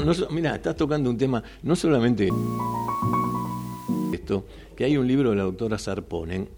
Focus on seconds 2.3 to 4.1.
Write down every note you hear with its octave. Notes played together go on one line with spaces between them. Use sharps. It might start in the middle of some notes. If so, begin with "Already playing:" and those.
Already playing: A#1 A#2 G#3 C#6
B5
A#5
C#6
B1 B2 A#3 C#6
C#6
C#6
B5
B5
D#3 F#3 A#3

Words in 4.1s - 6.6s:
esto, que hay un libro de la doctora Sarponen,